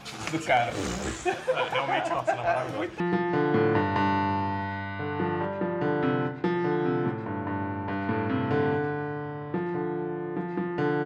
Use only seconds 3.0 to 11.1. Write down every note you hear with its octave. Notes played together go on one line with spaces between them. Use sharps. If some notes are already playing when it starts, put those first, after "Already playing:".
Already playing: F3
F3
D3
A2
G2
G2
D3
F3
G3
F3
D3
C3
F3
D3
C3
A2
G2
G2
G2
A2
C3
D3
F3
D3
F3
F3
D3